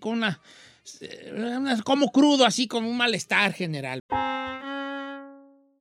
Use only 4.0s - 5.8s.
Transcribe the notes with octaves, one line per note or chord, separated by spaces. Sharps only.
C4 G#5 A#5
C#4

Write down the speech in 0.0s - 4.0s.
con una- como crudo, así como un malestar general,